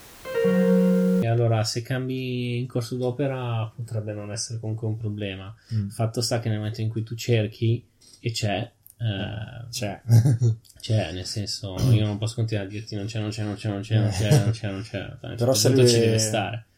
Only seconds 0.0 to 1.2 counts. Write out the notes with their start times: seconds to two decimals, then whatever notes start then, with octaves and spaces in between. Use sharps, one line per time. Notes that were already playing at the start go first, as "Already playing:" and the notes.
0.25 C5
0.34 A#4
0.44 F#3
0.53 C5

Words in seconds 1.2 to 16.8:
Allora, se cambi in corso d'opera potrebbe non essere comunque un problema. Mm. Fatto sta che nel momento in cui tu cerchi e c'è, eh, Cioè, c'è, nel senso, io non posso continuare a dirti non c'è, non c'è, non c'è, non c'è, non c'è, non c'è, non c'è. Un certo Però punto sarebbe- ci deve stare.